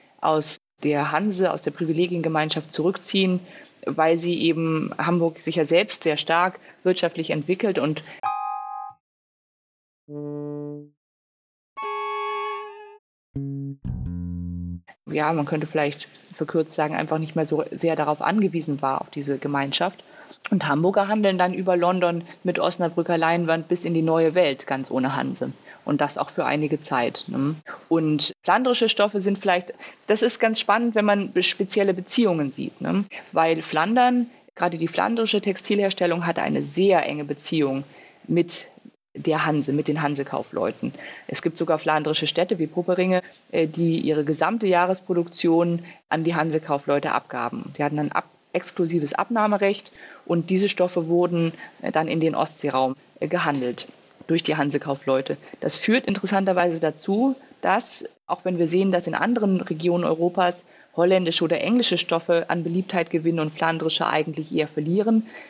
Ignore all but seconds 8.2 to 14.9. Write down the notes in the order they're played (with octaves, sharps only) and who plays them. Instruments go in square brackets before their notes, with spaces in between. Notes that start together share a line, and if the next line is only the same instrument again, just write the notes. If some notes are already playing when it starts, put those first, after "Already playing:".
[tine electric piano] G5 G#5 C6 D#6
[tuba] D3
[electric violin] G#4 A5 [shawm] C#6
[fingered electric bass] C#3
F1 B1
F2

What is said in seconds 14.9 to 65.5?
ja, man könnte vielleicht verkürzt sagen, einfach nicht mehr so sehr darauf angewiesen war, auf diese Gemeinschaft. Und Hamburger handeln dann über London mit Osnabrücker Leinwand bis in die neue Welt, ganz ohne Hanse und das auch für einige Zeit. Ne? Und flandrische Stoffe sind vielleicht, das ist ganz spannend, wenn man spezielle Beziehungen sieht, ne? weil Flandern, gerade die flandrische Textilherstellung hatte eine sehr enge Beziehung mit der Hanse, mit den Hansekaufleuten. Es gibt sogar flandrische Städte wie Pupperinge, äh, die ihre gesamte Jahresproduktion an die Hansekaufleute abgaben. Die hatten ein ab exklusives Abnahmerecht und diese Stoffe wurden äh, dann in den Ostseeraum äh, gehandelt durch die Hansekaufleute. Das führt interessanterweise dazu, dass, auch wenn wir sehen, dass in anderen Regionen Europas holländische oder englische Stoffe an Beliebtheit gewinnen und flandrische eigentlich eher verlieren,